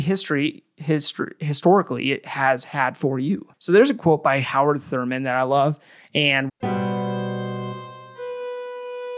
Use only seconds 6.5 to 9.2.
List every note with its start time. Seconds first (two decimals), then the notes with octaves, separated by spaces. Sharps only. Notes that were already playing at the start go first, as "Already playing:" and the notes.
6.63 B2 G3 B3 C5
8.16 B4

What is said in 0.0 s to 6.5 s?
history history historically it has had for you. So there's a quote by Howard Thurman that I love and